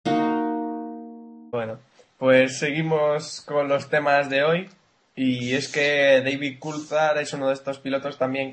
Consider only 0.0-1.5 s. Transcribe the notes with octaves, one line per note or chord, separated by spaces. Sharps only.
A#3 D#4 F#4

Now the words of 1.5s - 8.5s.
bueno. Pues seguimos con los temas de hoy. Y es que David Coulthard es uno de estos pilotos también